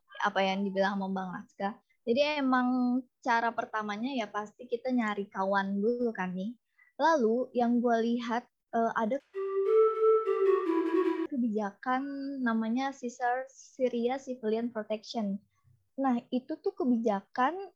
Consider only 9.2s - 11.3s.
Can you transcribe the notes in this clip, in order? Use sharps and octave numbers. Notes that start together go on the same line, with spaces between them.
G4
A4
A4
G4
F#4
E4
E4
F#4
E4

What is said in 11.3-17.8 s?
kebijakan namanya Caesar Syria Civilian Protection. Nah, itu tuh kebijakan